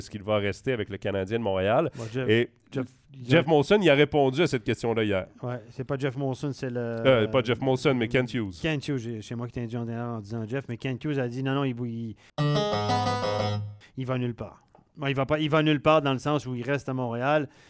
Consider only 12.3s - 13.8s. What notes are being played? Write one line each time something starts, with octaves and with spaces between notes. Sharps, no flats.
D3
G#3
G#2
B3
B3
G#2
G#2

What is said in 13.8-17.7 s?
il, va nulle part. Il, va pas, il va nulle part dans le sens où il reste à Montréal